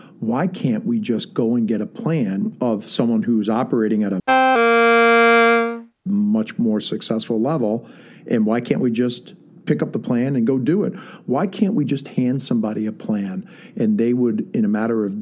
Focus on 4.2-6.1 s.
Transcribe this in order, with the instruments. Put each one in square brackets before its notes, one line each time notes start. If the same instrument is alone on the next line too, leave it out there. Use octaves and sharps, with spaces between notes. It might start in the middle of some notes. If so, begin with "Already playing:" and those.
[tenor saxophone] C4
A#3